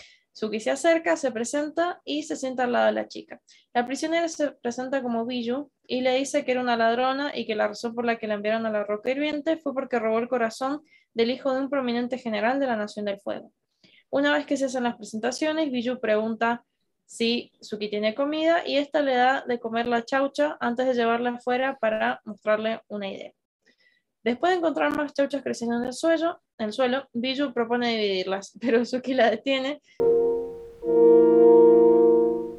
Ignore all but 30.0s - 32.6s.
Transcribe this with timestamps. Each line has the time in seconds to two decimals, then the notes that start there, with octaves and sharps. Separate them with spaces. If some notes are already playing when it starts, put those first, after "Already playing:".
Already playing: F3 C4 G4 A#4
30.84 F3 A#3 E4 A#4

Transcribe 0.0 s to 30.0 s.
Suki se acerca, se presenta y se sienta al lado de la chica. La prisionera se presenta como Biju y le dice que era una ladrona y que la razón por la que la enviaron a la roca hirviente fue porque robó el corazón del hijo de un prominente general de la Nación del Fuego. Una vez que se hacen las presentaciones, Biju pregunta si Suki tiene comida y esta le da de comer la chaucha antes de llevarla afuera para mostrarle una idea. Después de encontrar más chauchas creciendo en el suelo, en el suelo Biju propone dividirlas, pero Suki la detiene